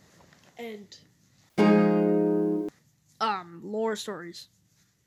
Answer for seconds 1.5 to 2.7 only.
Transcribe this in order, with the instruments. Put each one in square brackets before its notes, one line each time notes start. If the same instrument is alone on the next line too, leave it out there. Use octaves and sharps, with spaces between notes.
[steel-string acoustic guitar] F3 G#3 D#4 G#4 A#5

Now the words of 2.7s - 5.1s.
um, lore stories.